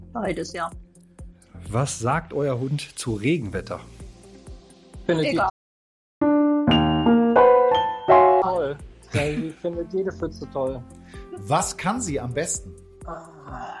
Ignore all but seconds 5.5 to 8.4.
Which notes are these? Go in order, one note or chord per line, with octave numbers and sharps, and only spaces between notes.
D4
D#2 F7
A#3
B4 C5 F#5 B5
A5 G7
F#4 C#5 E5 F5 G#5 C6